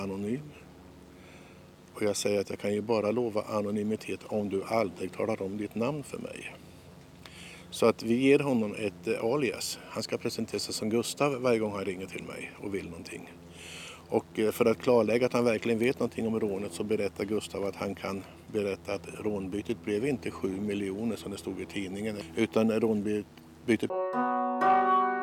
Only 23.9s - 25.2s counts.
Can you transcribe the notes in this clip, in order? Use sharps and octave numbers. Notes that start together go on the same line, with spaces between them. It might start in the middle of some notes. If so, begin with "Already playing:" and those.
Already playing: F#3
B3
G3 F#4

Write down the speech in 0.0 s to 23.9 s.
anonym. Och jag säger att jag kan ju bara lova anonymitet om du aldrig talar om ditt namn för mig. Så att vi ger honom ett eh, alias. Han ska presentera sig som Gustav varje gång han ringer till mig och vill någonting. Och eh, för att klarlägga att han verkligen vet någonting om rånet så berättar Gustav att han kan berätta att rånbytet blev inte 7 miljoner som det stod i tidningen utan rånbytet